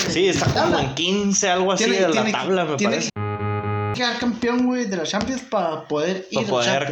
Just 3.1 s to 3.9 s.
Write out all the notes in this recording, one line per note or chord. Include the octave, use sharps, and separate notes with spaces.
G#2
G#2
G#2